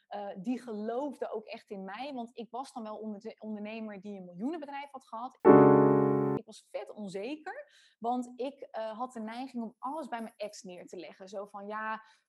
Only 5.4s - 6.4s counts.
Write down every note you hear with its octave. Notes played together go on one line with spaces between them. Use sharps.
C#3 G#3 D4 F#4 A4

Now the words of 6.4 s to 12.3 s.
Ik was vet onzeker. Want ik uh, had de neiging om alles bij mijn ex neer te leggen. Zo van ja,